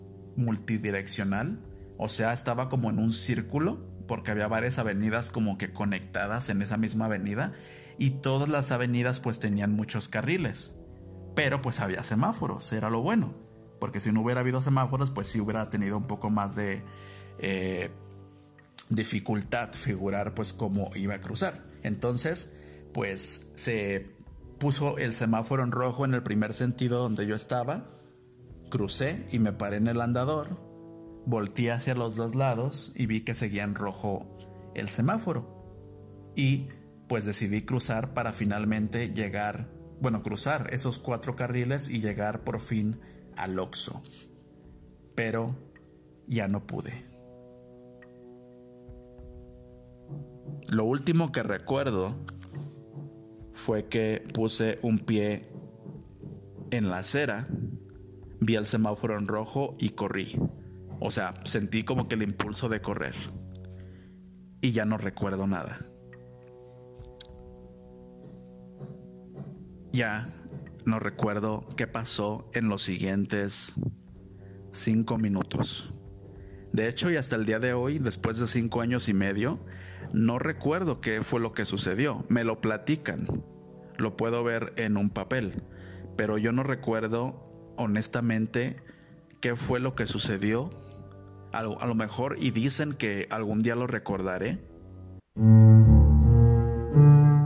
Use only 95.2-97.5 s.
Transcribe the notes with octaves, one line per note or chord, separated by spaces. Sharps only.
A2
D2
A#2
D3